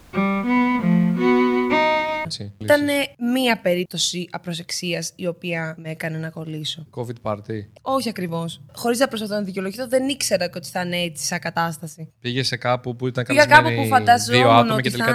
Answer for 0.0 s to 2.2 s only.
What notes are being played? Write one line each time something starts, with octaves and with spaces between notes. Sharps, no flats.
G3
B3
F3 A3
B3 F#4
D#4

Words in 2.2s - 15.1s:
έτσι, Ήταν λύσεις. μία περίπτωση απροσεξίας η οποία με έκανε να κολλήσω. COVID party. Όχι ακριβώς. Χωρίς να προσπαθώ να δικαιολογηθώ, δεν ήξερα και ότι θα είναι έτσι σαν κατάσταση. Πήγες σε κάπου που ήταν Πήγα κάπου καλεσμένοι που φανταζόμουν δύο άτομα ότι και τελικά